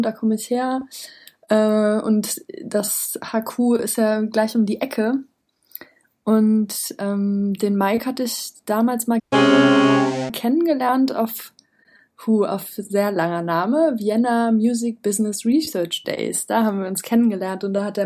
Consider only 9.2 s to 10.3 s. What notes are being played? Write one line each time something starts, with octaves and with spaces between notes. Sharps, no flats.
C3 G#3 C#4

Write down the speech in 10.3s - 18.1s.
kennengelernt auf puh, auf sehr langer Name, Vienna Music Business Research Days. Da haben wir uns kennengelernt und da hat der